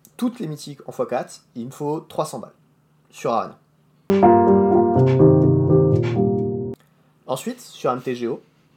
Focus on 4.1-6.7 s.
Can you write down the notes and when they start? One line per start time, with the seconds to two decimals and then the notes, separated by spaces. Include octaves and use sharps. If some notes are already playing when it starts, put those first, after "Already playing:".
Already playing: G3
4.23 A#3 F4
4.47 G3
4.71 A#3 F4
4.96 C3
5.19 D#3 C4 G4
5.44 C3
5.67 D#3 C4 G4
5.92 A#2
6.16 G3 A#3 G4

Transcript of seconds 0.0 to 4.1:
toutes les mythiques en x4, il me faut 300 balles sur Arena.